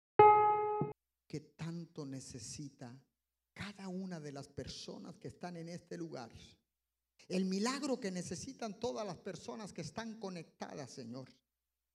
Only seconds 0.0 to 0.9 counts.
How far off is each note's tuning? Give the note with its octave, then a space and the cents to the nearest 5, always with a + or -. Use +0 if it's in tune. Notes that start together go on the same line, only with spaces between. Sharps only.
G#4 +25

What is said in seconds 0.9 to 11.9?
que tanto necesita cada una de las personas que están en este lugar. El milagro que necesitan todas las personas que están conectadas, Señor,